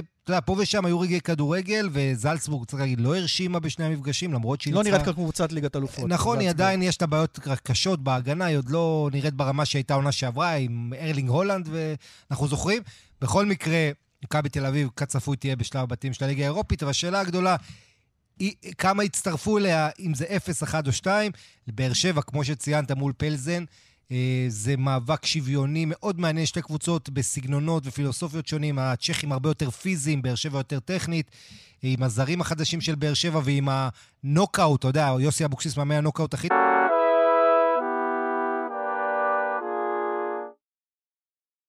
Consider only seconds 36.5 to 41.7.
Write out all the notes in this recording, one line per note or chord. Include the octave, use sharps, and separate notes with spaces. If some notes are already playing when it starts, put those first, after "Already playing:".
Already playing: G3 A#3 C#4 F#4 A4
E4 G#4 B4 E5
B3 E4 G4
A#3 D4 G4 B4 D5
A#3 D4 F4 G#4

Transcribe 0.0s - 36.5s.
אתה יודע, פה ושם היו רגעי כדורגל, וזלצבורג, צריך להגיד, לא הרשימה בשני המפגשים, למרות שהיא לא. נראית כמו קבוצת ליגת אלופות. נכון, היא. עדיין, יש לה בעיות קשות בהגנה, היא עוד לא נראית ברמה שהייתה עונה שעברה, עם ארלינג הולנד, ואנחנו זוכרים. בכל מקרה, מכבי תל אביב, כצפוי תהיה בשלב הבתים של הליגה האירופית, אבל השאלה הגדולה, כמה יצטרפו אליה, אם זה 0, 1 או 2. באר שבע, כמו שציינת, מול פלזן, אה, זה מאבק שוויוני מאוד מעניין, שתי קבוצות בסגנונות ופילוסופיות שונים, הצ'כים הרבה יותר פיזיים, באר שבע יותר טכנית, עם הזרים החדשים של באר שבע ועם הנוקאוט, אתה יודע, יוסי אבוקסיס מאמן הנוקאוט הכי